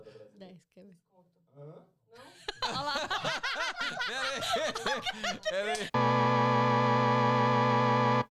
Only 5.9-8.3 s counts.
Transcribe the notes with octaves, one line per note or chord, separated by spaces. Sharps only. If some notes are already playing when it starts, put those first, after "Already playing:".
B2 A3 B4 D5 G#5